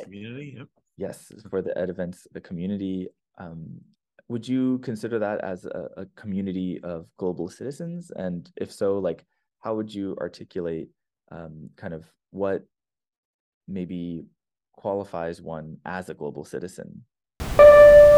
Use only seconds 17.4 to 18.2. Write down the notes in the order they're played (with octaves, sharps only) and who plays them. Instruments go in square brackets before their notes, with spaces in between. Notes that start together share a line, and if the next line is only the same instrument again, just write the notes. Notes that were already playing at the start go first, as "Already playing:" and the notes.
[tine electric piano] D5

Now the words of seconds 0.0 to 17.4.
community. Yep. Yes, for the ed events the community. Um, would you consider that as a, a community of global citizens? And if so, like how would you articulate um, kind of what maybe qualifies one as a global citizen?